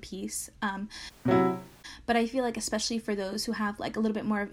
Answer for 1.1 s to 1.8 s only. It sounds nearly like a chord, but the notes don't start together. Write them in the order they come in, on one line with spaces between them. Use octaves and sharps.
C3 F#3 E4